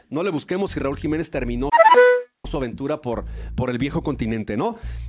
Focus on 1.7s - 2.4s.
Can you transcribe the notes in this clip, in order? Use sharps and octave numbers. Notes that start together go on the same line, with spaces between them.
A#5
E5
A5
B5
B4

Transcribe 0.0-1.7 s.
no le busquemos si Raúl Jiménez terminó